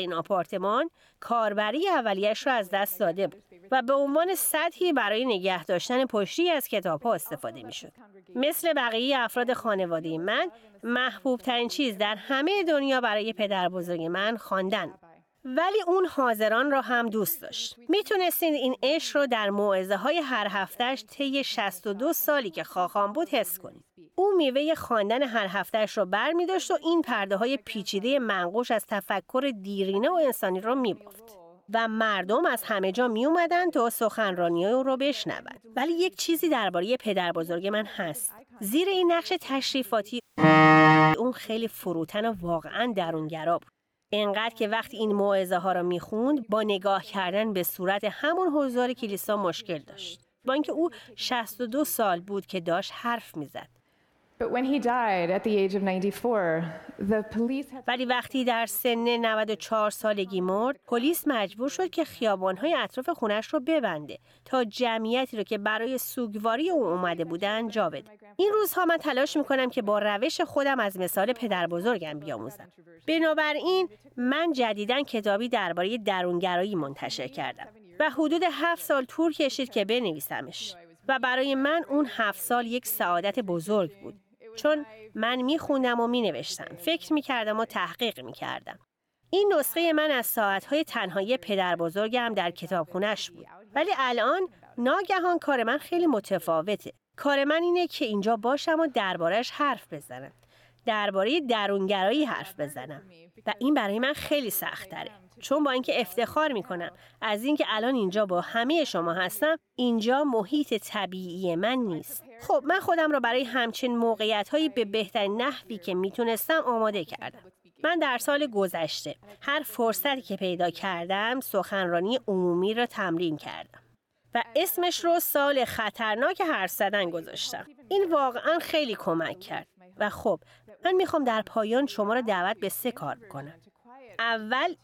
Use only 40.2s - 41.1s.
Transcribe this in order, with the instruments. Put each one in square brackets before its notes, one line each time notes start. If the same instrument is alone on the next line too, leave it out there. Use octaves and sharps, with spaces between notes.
[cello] D#3